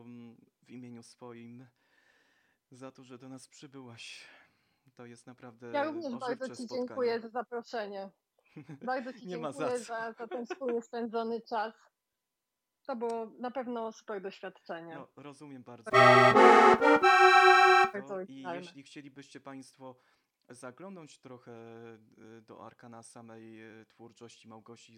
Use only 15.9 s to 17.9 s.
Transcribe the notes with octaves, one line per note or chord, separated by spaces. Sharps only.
B2 G4 D#5 E5 C#6
A3 A#3 C4 F#4 G#4 A4
C4 D4 A#4
F#4 G5 E6